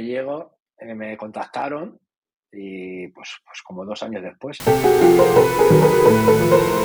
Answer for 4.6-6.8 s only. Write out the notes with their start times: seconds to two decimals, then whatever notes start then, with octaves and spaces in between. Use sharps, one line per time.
4.67 C3 G4 A4
4.84 F#4 G#4
5.01 F3 F4 G4
5.19 A#4 C5
5.36 C3 A4 B4
5.59 G#4 A#4
5.70 D#3 F#3
5.82 A4 B4
6.05 A2 A4 B4
6.27 A4 B4
6.40 F3
6.51 A#4 C5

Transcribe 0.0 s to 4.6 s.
llego, eh, me contactaron y pues, pues como dos años después,